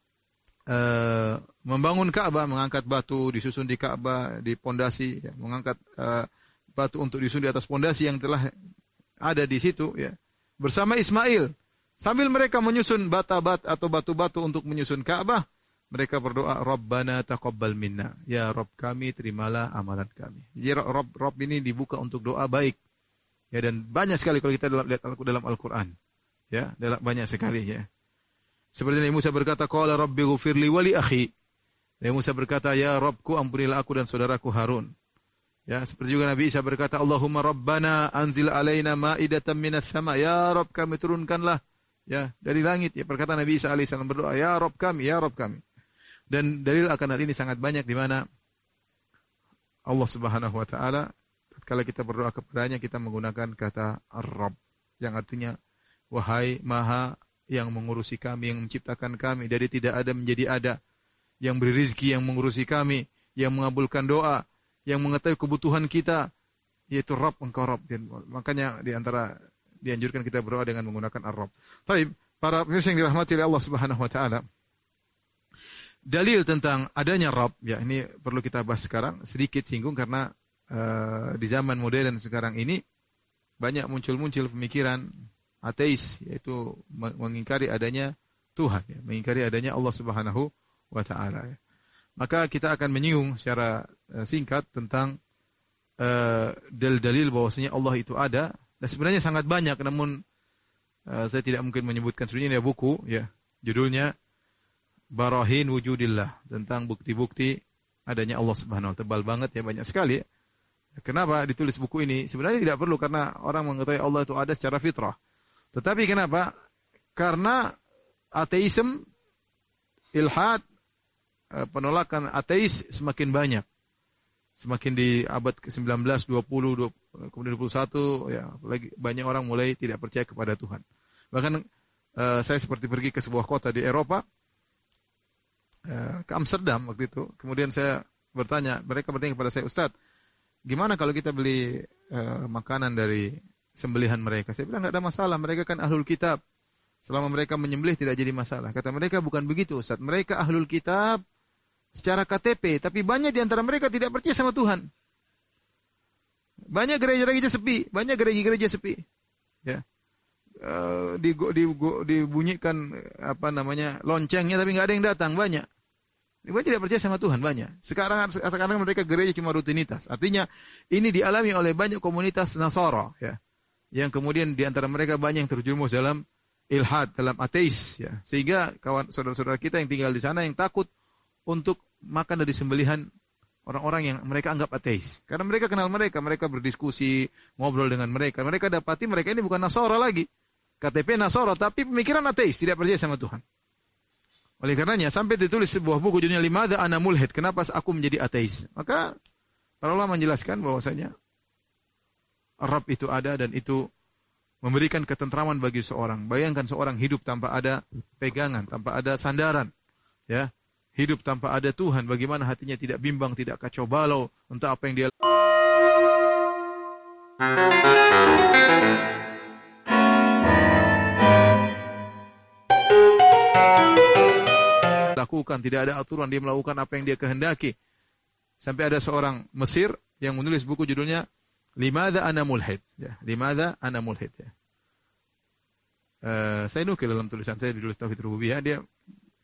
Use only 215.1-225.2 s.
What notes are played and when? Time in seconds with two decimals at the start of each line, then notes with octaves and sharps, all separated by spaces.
215.23 F4 D#5 C6
217.40 C3
217.57 F#3
217.71 F4
217.84 C#3
217.96 G#4
218.11 G2
218.26 D#2
218.37 F#4
218.54 C4
218.68 E3
218.81 A2
219.86 A3 B3 C#4 F4 F#4 A#4
220.41 E2 G2 D#3 F3 B3 B5
220.76 A4
221.17 G#2 G#3 B3 G4 B4 G5
222.70 G5
222.90 G#3
223.19 F#5
223.32 A#4
223.54 F#3
223.77 E4
223.97 B4
224.15 G3
224.28 F#5
224.47 D#5
224.83 F3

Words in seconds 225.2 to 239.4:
lakukan, tidak ada aturan dia melakukan apa yang dia kehendaki. Sampai ada seorang Mesir yang menulis buku judulnya Limada Ana Mulhid. Ya, Limada Ana Mulhid. Ya. Uh, saya nukil dalam tulisan saya di tulis Tauhid Rububiyah dia